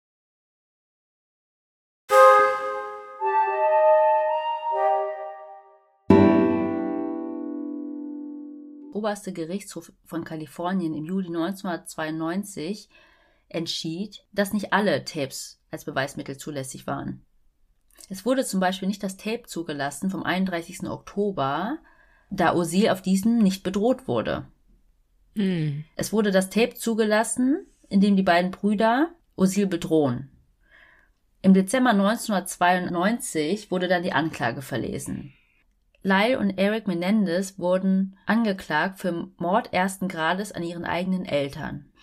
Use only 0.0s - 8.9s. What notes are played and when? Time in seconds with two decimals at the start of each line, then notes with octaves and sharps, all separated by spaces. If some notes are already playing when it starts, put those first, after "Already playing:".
2.11 G#4 C5
3.20 G4 A5
3.49 D#5 A5
4.26 A#5
4.72 G4 C#5 D#5
6.10 B3 D4 E4 F#4 G4